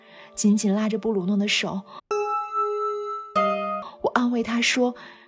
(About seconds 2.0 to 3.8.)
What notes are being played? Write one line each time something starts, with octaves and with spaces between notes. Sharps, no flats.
G#4 E6
G3 D#5 F5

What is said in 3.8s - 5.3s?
我安慰他说。